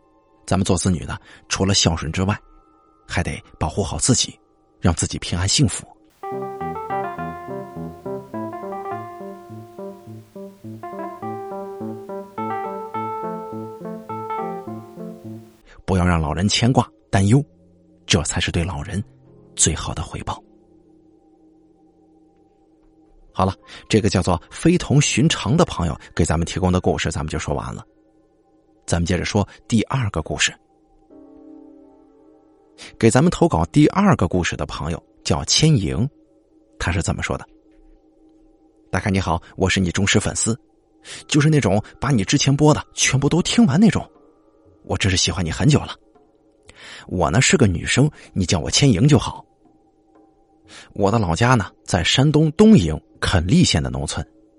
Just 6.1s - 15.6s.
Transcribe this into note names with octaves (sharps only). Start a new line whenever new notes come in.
G4
C3 G3
G4
E2 G4
A4
C3 G3 G4
F4
E2 F4
C3 G3
E2
C3 G3
A2 E4
F4
G3
G4
G4
A2 F4
G3
A2
G3
A2
G3
A2
F4
G3
E4
F4
A2 G4
G3
A2
G3
A2 A4
G4
G3 A4
A2 A4
F3 A3
A2
F3 A3
A2 A4
A4
F3 A3 G4
A2 F4
F3 A3
A2